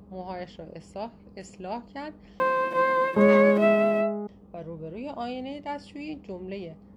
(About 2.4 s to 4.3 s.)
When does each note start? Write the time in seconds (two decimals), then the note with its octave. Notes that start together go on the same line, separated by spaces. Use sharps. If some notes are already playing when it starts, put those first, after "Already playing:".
Already playing: C5
2.75 C5
3.16 G#3 C#5
3.59 E5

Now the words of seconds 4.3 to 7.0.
و روبروی آینه دستشویی جمله